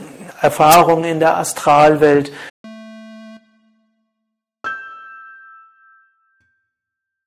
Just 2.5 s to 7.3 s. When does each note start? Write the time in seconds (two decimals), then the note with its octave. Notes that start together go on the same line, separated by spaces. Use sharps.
2.64 A3
4.64 E6 G6